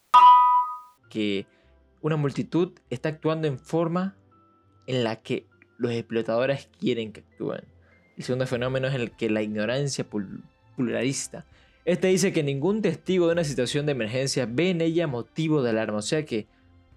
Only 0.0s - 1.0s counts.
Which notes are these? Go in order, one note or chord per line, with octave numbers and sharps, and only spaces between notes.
B5 D#6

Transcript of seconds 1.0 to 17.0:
que una multitud está actuando en forma en la que los explotadores quieren que actúen. El segundo fenómeno es el que la ignorancia pluralista. Este dice que ningún testigo de una situación de emergencia ve en ella motivo de alarma, o sea que